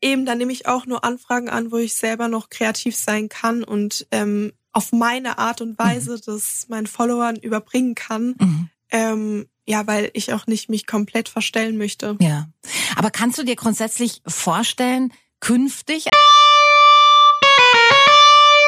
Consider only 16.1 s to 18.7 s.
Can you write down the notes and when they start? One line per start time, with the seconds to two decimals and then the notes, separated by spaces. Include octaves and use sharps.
16.13 D5
17.43 C#5
17.59 B4
17.74 A#4
17.91 C#5
18.08 D5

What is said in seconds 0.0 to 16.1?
eben, dann nehme ich auch nur Anfragen an, wo ich selber noch kreativ sein kann und ähm, auf meine Art und Weise mhm. das meinen Followern überbringen kann. Mhm. Ähm, ja, weil ich auch nicht mich komplett verstellen möchte. Ja. Aber kannst du dir grundsätzlich vorstellen, künftig,